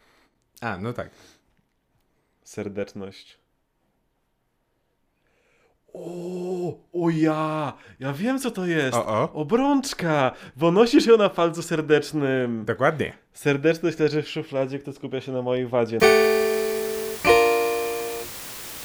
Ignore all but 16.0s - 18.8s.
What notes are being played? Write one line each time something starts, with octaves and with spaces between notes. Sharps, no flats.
A3 G4 F#5
D4 F4 A#4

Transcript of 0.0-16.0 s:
A, no tak. Serdeczność. O, o ja! Ja wiem co to jest! O, o. Obrączka! Bo nosisz ją na palcu serdecznym. Dokładnie. Serdeczność leży w szufladzie, kto skupia się na mojej wadzie.